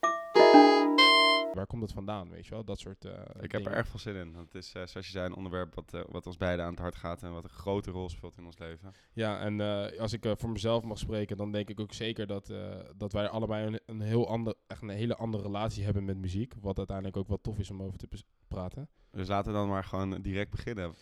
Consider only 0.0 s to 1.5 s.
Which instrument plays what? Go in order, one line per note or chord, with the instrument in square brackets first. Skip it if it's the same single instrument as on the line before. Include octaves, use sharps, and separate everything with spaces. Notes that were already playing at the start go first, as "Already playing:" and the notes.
[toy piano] E5 D6
[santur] E4 A#4 [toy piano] F#4 D#5 [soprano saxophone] G#4
[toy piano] D4
[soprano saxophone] C6